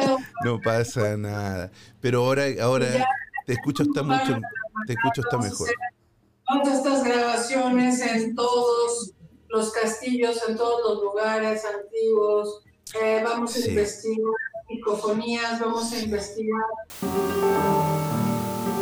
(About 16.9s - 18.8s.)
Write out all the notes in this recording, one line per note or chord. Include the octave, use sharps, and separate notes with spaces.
F#2 F#3 G4
G4
G4
A4
F#2 D#3 G3 A4
A#2 G3
F#3 G4